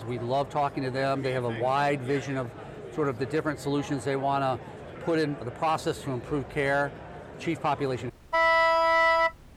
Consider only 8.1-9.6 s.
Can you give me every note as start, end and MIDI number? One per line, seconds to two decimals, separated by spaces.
8.33 9.26 76
8.33 9.26 83